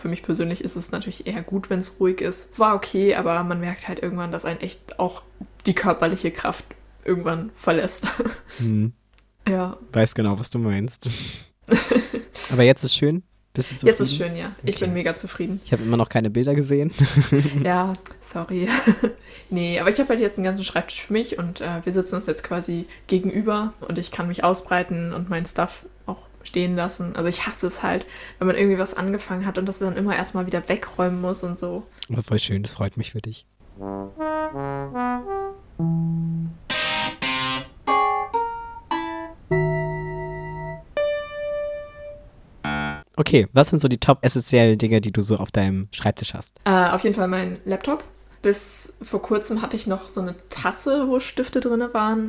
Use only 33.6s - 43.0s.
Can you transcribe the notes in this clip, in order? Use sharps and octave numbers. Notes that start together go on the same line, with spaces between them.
G2
D#4
C#3
B3
G4
E3
C4 D#4
C3
G#4 C#5 D5 G5
A#4
E4 A5 B5
G#1 D#3 F#4 E5 A#5 B6
D5
D2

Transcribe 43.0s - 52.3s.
Okay, was sind so die top essentiellen Dinge, die du so auf deinem Schreibtisch hast? Äh, auf jeden Fall mein Laptop bis vor kurzem hatte ich noch so eine Tasse, wo Stifte drin waren.